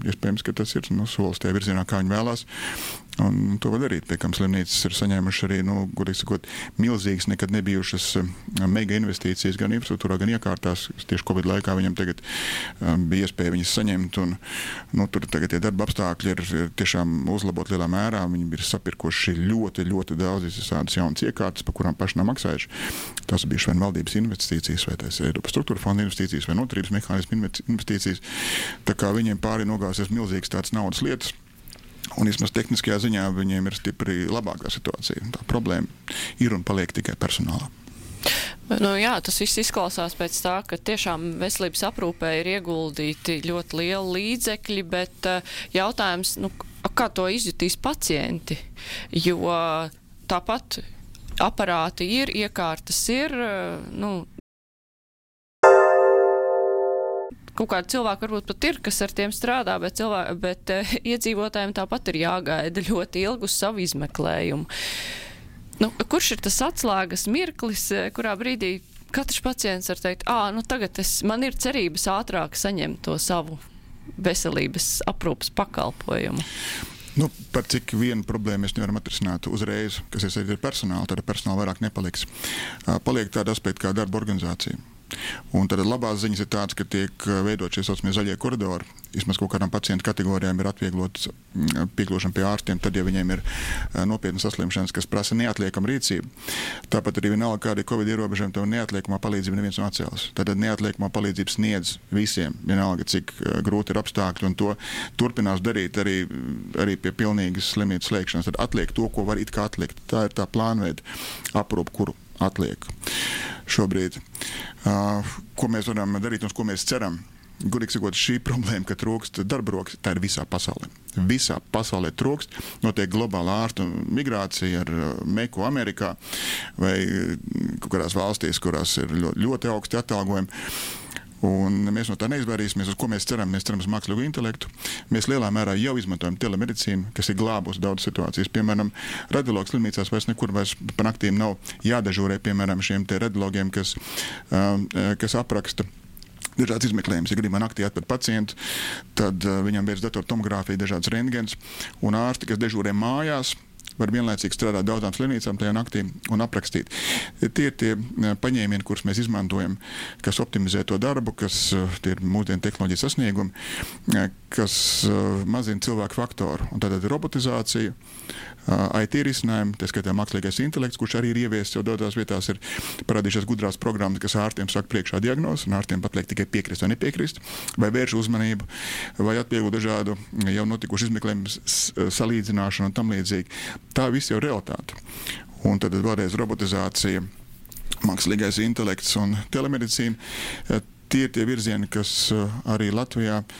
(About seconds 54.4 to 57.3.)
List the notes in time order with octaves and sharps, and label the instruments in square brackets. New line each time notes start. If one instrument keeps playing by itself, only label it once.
[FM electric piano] G4 A#4 C5 D#5 F5 A5